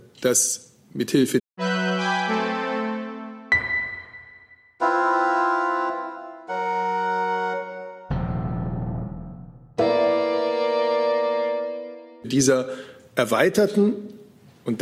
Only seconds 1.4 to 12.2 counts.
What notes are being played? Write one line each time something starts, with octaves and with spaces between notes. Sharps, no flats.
F#3 B4 E5 F#6 G6
G5 G#5 B5 D6 G6
A3 C4 A4
B6
C4 E4 F4 B4
F#3 A#4 F#5
D#1 C3 F3
A#3 B3 E4 A#4 D5 E5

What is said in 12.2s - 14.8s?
dieser erweiterten und